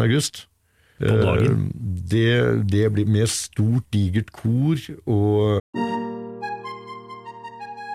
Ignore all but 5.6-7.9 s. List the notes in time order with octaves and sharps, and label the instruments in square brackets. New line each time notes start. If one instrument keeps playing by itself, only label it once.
[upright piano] A#2 G3 A#3 [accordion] A#5
[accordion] G#5
C6
C6
C6
A#5
A#5
G#5
G#5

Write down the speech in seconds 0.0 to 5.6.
august. På dagen? Eh, Det, det blir med stort, digert kor og,